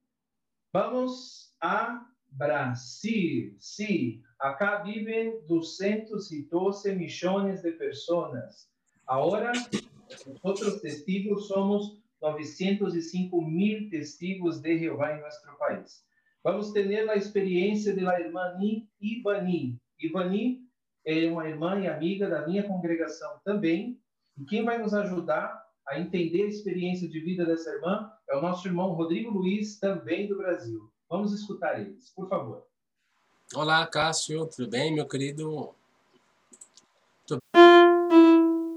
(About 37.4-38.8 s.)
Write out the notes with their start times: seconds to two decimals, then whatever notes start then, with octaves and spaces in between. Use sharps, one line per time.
37.55 F4
38.10 E4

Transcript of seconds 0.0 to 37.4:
Vamos a Brasil. Sí, acá viven 212 millones de personas. Ahora, nosotros testigos somos 905 mil testigos de Jehová en nuestro país. Vamos ter a experiência da irmã Ivani. Ivani é uma irmã e amiga da minha congregação também, e quem vai nos ajudar a entender a experiência de vida dessa irmã é o nosso irmão Rodrigo Luiz, também do Brasil. Vamos escutar eles, por favor. Olá, Cássio, tudo bem, meu querido? Tudo